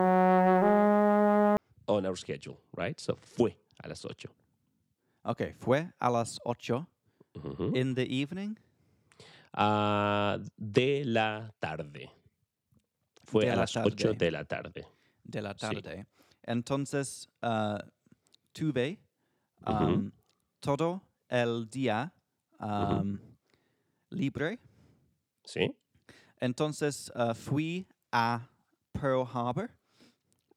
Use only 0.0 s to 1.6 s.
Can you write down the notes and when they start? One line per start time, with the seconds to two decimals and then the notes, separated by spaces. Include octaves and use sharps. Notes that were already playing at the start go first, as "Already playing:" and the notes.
Already playing: F#3
0.62 G#3